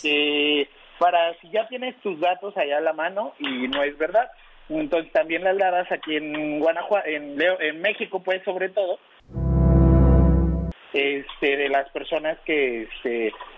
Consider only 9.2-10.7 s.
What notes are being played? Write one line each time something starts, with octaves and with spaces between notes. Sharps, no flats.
C2 F#2 E3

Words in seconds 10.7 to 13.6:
este, de las personas que este,